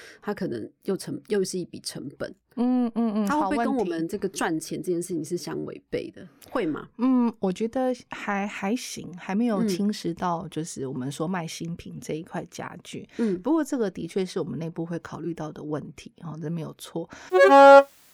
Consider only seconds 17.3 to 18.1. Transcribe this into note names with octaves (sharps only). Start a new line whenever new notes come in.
F#4
C#5
G4
C#4